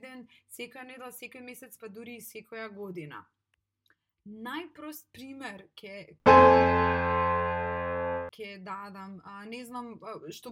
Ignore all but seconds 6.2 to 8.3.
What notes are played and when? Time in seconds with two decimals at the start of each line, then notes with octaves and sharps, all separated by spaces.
6.26 F2 A4 C5 G#5